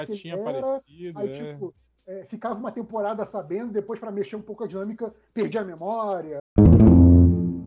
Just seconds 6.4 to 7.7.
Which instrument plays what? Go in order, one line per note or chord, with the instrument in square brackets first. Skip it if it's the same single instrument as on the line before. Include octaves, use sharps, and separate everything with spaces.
[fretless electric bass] G#2
E2
A#2
A2
F2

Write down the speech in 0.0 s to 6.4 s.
que tinha ele era. aparecido. Aí, é. tipo, é, ficava uma temporada sabendo, depois pra mexer um pouco a dinâmica, perdi a memória,